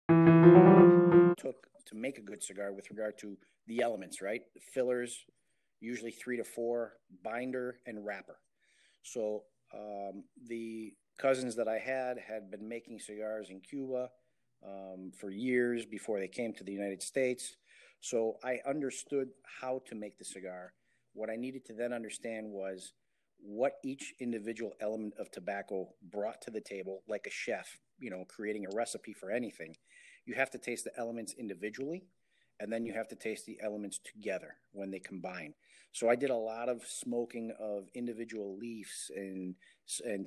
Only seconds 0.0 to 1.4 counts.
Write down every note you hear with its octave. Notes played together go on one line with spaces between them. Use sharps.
E3
E3
F3
F#3
G3
F3
F3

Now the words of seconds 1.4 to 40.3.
took to make a good cigar with regard to the elements, right? The fillers, usually three to four, binder and wrapper. So um, the cousins that I had had been making cigars in Cuba um, for years before they came to the United States. So I understood how to make the cigar. What I needed to then understand was what each individual element of tobacco brought to the table, like a chef, you know, creating a recipe for anything. You have to taste the elements individually, and then you have to taste the elements together when they combine. So I did a lot of smoking of individual leaves and and